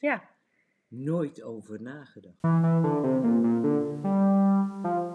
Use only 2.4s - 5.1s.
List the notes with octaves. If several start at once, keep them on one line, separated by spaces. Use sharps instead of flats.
E3
E3
D3
C3
A#2
A#2
D3
G3
F3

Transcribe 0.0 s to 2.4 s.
ja, Nooit over nagedacht.